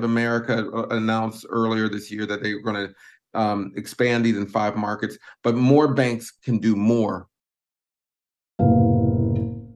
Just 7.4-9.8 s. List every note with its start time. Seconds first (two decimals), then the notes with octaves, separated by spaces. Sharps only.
8.59 F#1 A2 C3 B3 F5